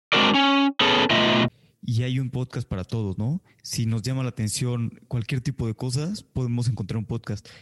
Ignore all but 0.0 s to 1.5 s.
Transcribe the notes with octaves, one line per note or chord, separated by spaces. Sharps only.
G#3 C4 D4 F#4 A#4 D5
C#4
B3 C#4 G#4 A4
B2 A3 F4 D#5 E5